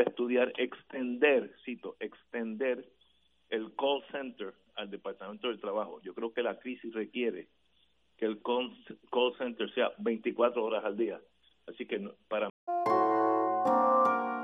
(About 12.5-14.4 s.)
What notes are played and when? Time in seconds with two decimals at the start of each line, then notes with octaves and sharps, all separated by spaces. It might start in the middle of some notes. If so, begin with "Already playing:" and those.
12.67 F4
12.86 A2 F#4 C6
13.65 A#3 C4 D4
14.05 A#4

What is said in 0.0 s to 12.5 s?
a estudiar extender, cito, extender el call center al Departamento del Trabajo. Yo creo que la crisis requiere que el call center sea 24 horas al día, Así que para